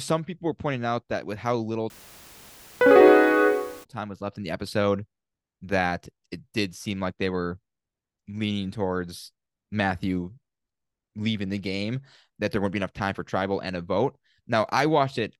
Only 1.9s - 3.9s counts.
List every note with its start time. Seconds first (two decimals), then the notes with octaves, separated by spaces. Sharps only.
2.81 B4
2.86 C#4
2.91 G#4
2.96 F#4
3.00 D#4